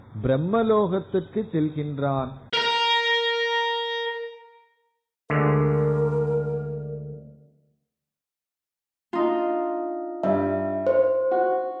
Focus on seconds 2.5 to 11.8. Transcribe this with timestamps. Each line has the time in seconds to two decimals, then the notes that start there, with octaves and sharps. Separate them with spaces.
2.53 A#4 A#5
5.30 D2 D3 G#3 A#4
9.13 D4 D#4 F4
10.23 G2 G3 E5
10.87 C5
11.31 F#4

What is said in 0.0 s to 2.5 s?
பிரம்மலோகத்துக்கு செல்கின்றான்